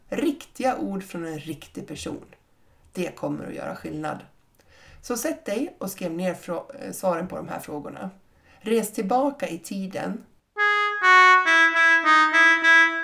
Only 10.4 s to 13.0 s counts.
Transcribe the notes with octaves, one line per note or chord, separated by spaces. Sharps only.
G#4
F#4
E4
E4
D#4
E4
E4